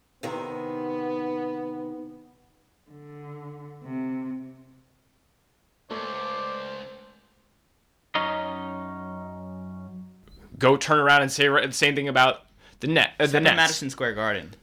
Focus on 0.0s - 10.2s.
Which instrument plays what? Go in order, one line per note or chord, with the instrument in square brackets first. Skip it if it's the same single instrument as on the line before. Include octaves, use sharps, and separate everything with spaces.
[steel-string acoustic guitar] C3 D#3 [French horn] B3
[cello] D3
C3
[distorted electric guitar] C#2 [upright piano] A3 [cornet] C5 [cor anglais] D5
[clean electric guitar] F#2 C#4 D#4 D#5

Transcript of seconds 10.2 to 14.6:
go turn around and say the same thing about the net uh, the Nets. Madison Square Garden.